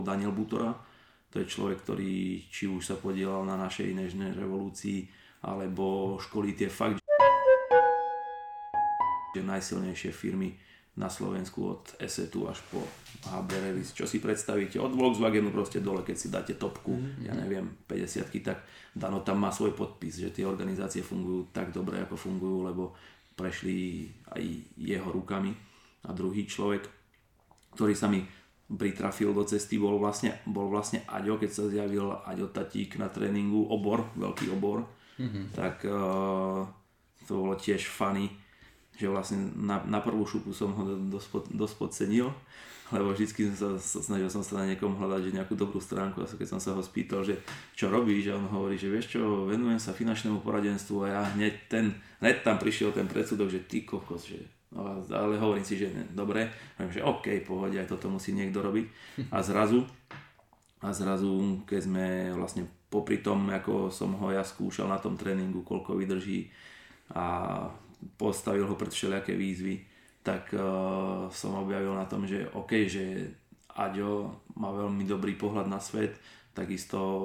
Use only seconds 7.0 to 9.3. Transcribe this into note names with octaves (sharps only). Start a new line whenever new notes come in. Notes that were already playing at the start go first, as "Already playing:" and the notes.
D5
C#5 B5
C5
B4 G#5
G#5
B5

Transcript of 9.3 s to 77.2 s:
že najsilnejšie firmy na Slovensku od Esetu až po HB Revis. Čo si predstavíte? Od Volkswagenu proste dole, keď si dáte topku, mm-hmm. ja neviem, 50 tak Dano tam má svoj podpis, že tie organizácie fungujú tak dobre, ako fungujú, lebo prešli aj jeho rukami. A druhý človek, ktorý sa mi pritrafil do cesty, bol vlastne, bol vlastne Aďo, keď sa zjavil Aďo Tatík na tréningu, obor, veľký obor, mm-hmm. tak uh, to bolo tiež funny, že vlastne na, na prvú šupu som ho dosť, dosť podcenil lebo vždy som sa, snažil som sa na niekom hľadať že nejakú dobrú stránku a keď som sa ho spýtal, že čo robíš a on hovorí, že vieš čo, venujem sa finančnému poradenstvu a ja hneď, ten, hneď tam prišiel ten predsudok, že ty kokos, že no, ale hovorím si, že ne, dobre, hovorím, že OK, pohode, aj toto musí niekto robiť. A zrazu a zrazu, keď sme vlastne popri tom, ako som ho ja skúšal na tom tréningu, koľko vydrží a postavil ho pred všelijaké výzvy, tak uh, som objavil na tom, že OK, že Aďo má veľmi dobrý pohľad na svet, takisto